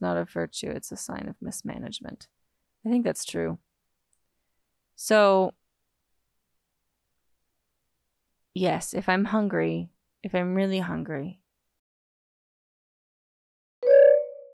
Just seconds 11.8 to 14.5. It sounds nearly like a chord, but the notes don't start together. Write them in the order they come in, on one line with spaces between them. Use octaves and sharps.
B4 C#5 D5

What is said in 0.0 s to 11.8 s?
not a virtue, it's a sign of mismanagement. I think that's true. So, yes, if I'm hungry, if I'm really hungry,